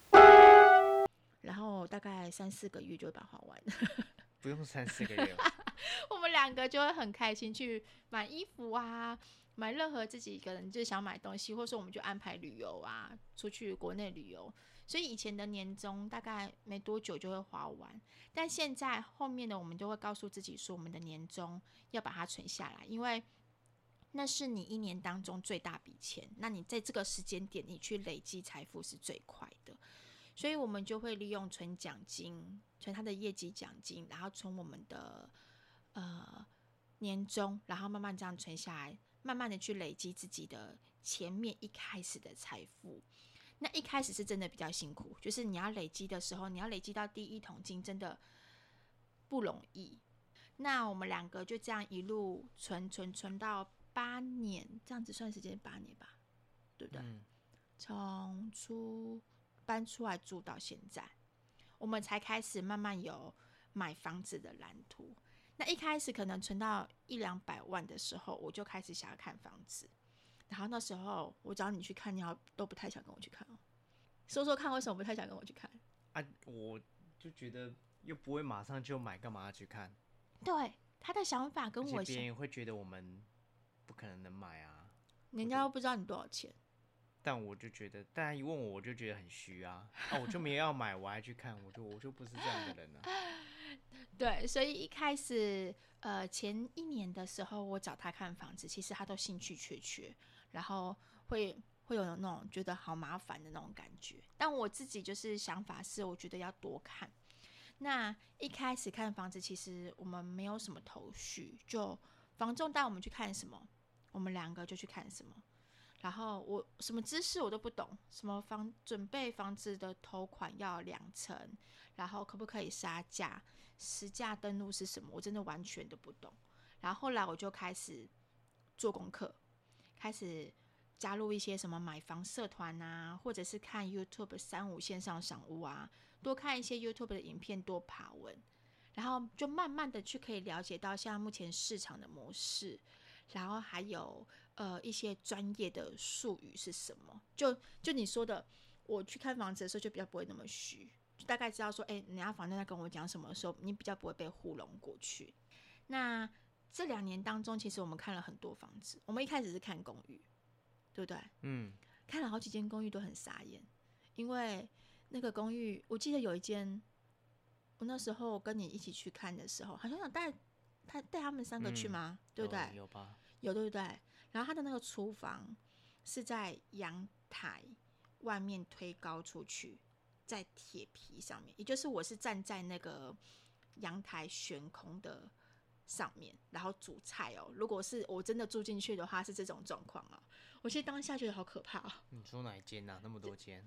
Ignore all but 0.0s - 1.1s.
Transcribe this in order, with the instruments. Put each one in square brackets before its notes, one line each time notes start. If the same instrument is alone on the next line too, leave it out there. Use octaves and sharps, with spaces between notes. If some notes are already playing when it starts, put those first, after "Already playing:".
[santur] G4 E5 [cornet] G#4 [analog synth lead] F#5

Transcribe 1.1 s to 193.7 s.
然后大概三四个月就会把它花完。不用三四个月，我们两个就会很开心去买衣服啊，买任何自己一个人就想买东西，或者说我们就安排旅游啊，出去国内旅游。所以以前的年终大概没多久就会花完，但现在后面的我们就会告诉自己说，我们的年终要把它存下来，因为。那是你一年当中最大笔钱，那你在这个时间点，你去累积财富是最快的，所以我们就会利用存奖金，存他的业绩奖金，然后存我们的呃年终，然后慢慢这样存下来，慢慢的去累积自己的前面一开始的财富。那一开始是真的比较辛苦，就是你要累积的时候，你要累积到第一桶金，真的不容易。那我们两个就这样一路存存存到。八年这样子算时间八年吧，对不对？从、嗯、出搬出来住到现在，我们才开始慢慢有买房子的蓝图。那一开始可能存到一两百万的时候，我就开始想要看房子。然后那时候我找你去看，你好都不太想跟我去看哦。说说看，为什么不太想跟我去看？啊，我就觉得又不会马上就买，干嘛要去看？对，他的想法跟我别人会觉得我们。不可能能买啊！人家又不知道你多少钱。但我就觉得，大家一问我，我就觉得很虚啊！啊，我就没要买，我还去看，我就我就不是这样的人了、对，所以一开始，呃，前一年的时候，我找他看房子，其实他都兴趣缺缺，然后会会有那种觉得好麻烦的那种感觉。但我自己就是想法是，我觉得要多看。那一开始看房子，其实我们没有什么头绪，就房仲带我们去看什么。我们两个就去看什么，然后我什么知识我都不懂，什么房准备房子的头款要两成，然后可不可以杀价，实价登录是什么，我真的完全都不懂。然后后来我就开始做功课，开始 加入一些什么买房社团啊，或者是看 YouTube 三五线上赏屋啊，多看一些 YouTube 的影片，多爬文，然后就慢慢的去可以了解到现在目前市场的模式，然后还有呃一些专业的术语是什么。就就你说的，我去看房子的时候就比较不会那么虚，就大概知道说，哎，人家房东在跟我讲什么的时候，你比较不会被糊弄过去。那这两年当中，其实我们看了很多房子。我们一开始是看公寓，对不对？嗯，看了好几间公寓都很傻眼，因为那个公寓，我记得有一间，我那时候跟你一起去看的时候，好像想带他带他们三个去吗？嗯、对不对？有，有吧？有对不对？然后他的那个厨房是在阳台外面推高出去，在铁皮上面，也就是我是站在那个阳台悬空的。上面，然后煮菜哦。如果是我真的住进去的话，是这种状况啊。我其实当下觉得好可怕哦。你说哪一间啊？那么多间？